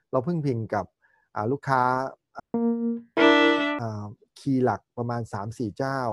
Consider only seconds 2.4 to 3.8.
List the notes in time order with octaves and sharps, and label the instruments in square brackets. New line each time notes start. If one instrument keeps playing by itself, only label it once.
[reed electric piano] A#3
[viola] D4 E5 [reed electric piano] E4 A#4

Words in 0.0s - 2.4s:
เราพึ่งพิงกับอ่าลูกค้า